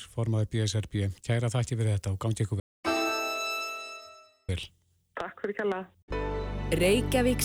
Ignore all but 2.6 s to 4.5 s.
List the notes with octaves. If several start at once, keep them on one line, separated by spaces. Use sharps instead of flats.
C4 E4 G4 A4 D#5 E5 E6